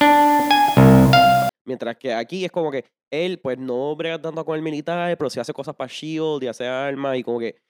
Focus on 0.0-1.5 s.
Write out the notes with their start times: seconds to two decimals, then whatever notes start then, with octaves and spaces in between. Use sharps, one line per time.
0.01 D4
0.51 G#5
0.77 C2
1.13 F5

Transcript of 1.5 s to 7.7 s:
Mientras que aquí es como que él, pues, no brega tanto con el militar, pero sí hace cosas para Shield y hace armas y como que.